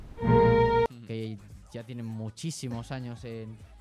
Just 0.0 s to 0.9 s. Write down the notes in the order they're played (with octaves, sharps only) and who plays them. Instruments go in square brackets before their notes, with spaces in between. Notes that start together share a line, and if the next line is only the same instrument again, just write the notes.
[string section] B1 A#2 F3 G#3 A#4